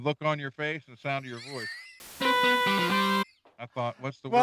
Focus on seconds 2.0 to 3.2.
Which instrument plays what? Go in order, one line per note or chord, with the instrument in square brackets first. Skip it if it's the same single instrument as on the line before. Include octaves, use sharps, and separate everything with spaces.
[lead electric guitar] C4 [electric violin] B4
[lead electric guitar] B3
G3
F3
[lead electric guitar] G3 [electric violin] C5